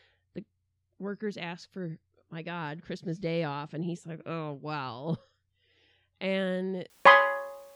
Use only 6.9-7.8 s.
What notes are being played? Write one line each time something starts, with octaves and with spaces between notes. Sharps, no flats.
C#5 G#5 B5 C6 D#6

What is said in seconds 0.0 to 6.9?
the workers ask for, my God, Christmas Day off, and he's like, "Oh wow." And